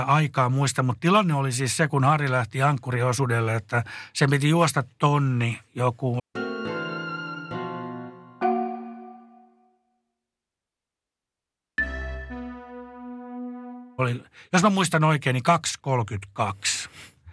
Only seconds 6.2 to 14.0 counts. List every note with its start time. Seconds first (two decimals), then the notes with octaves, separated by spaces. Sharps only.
6.35 A3 A#3 C4 F#4 F6
6.65 D3 E3 D4 A4 C5
7.51 B2 F3 F4 F#4
8.41 A#3 F#4 F5 F#5
11.78 C2 E5 A6
12.29 B3